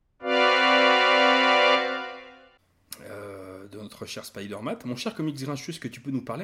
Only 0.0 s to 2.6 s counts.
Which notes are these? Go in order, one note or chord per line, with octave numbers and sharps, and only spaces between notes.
C4 F#4 B4 D5 F5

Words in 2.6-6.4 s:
euh, de notre cher Spider-Man, mon cher Comics Grinchus, est-ce que tu peux nous parler